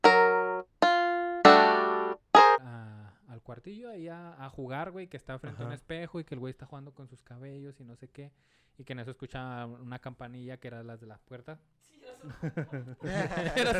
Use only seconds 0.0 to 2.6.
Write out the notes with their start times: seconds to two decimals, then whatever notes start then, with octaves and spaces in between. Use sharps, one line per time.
0.04 F#3 A#4
0.82 F4
1.45 G3 A3 D4 F#4 A4
2.35 G#4 A#4 C5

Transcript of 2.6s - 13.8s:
a- al cuartillo ahí a, a jugar, güey, que está frente a un espejo y que el güey está jugando con sus cabellos y no sé qué. Y que en eso escucha una campanilla que era las de las puertas. era